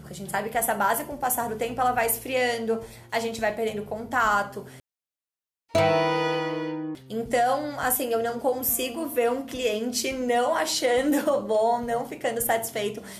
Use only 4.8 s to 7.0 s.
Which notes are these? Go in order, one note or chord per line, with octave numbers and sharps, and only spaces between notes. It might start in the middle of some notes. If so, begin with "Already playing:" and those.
D#3 E4 A#4 B4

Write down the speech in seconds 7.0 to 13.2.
Então, assim, eu não consigo ver um cliente não achando bom, não ficando satisfeito